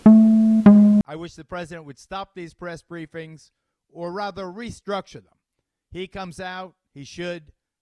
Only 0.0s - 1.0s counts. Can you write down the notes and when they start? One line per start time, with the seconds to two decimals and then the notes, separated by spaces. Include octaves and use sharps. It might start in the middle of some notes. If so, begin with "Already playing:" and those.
0.06 A3
0.66 G#3